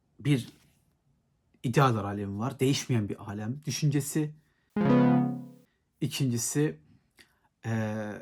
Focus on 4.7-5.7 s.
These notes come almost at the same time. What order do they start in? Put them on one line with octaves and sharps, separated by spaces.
G#3 F3 C#3 B3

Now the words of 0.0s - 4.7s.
bir idealar alemi var. Değişmeyen bir alem düşüncesi.